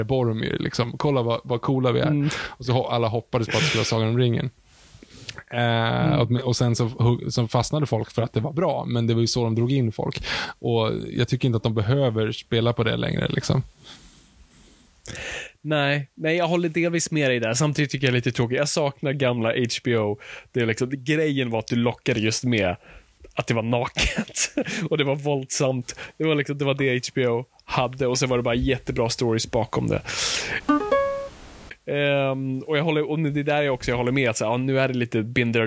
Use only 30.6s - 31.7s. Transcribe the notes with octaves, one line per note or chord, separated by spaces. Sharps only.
D4
G#4
C#5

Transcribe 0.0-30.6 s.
Boromir liksom. Kolla vad, vad coola vi är. Och så alla hoppades på att det skulle vara Sagan om ringen. Eh, och, och sen så, så fastnade folk för att det var bra, men det var ju så de drog in folk. Och jag tycker inte att de behöver spela på det längre liksom. Nej, nej, jag håller delvis med dig där. Samtidigt tycker jag det är lite tråkigt. Jag saknar gamla HBO. Det är liksom, grejen var att du lockade just med att det var naket och det var våldsamt. Det var, liksom, det, var det HBO hade och sen var det bara jättebra stories bakom det.